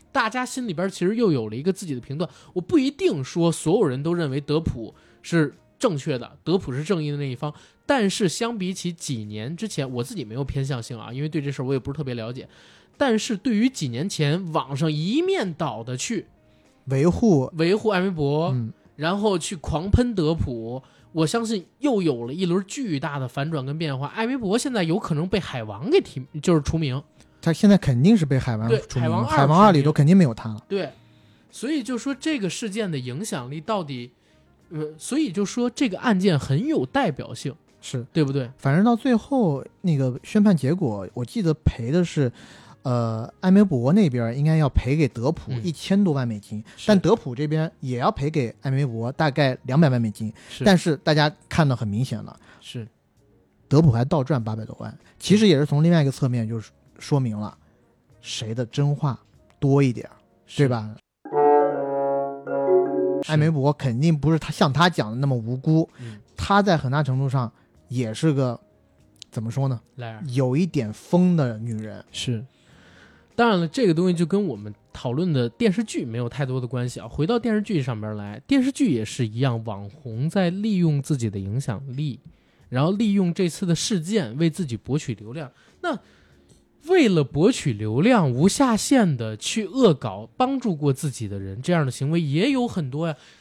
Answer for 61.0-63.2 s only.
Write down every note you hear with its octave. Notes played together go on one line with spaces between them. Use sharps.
D4
D3 F4
C#4
C#5
C#3 B4
C#3 B4
F#4
C#3 D4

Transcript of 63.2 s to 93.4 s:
艾梅博肯定不是他像他讲的那么无辜，嗯他在很大程度上也是个怎么说呢，莱尔有一点疯的女人。是。当然了，这个东西就跟我们讨论的电视剧没有太多的关系啊。回到电视剧上边来，电视剧也是一样，网红在利用自己的影响力，然后利用这次的事件为自己博取流量。那为了博取流量，无下限的去恶搞帮助过自己的人，这样的行为也有很多呀。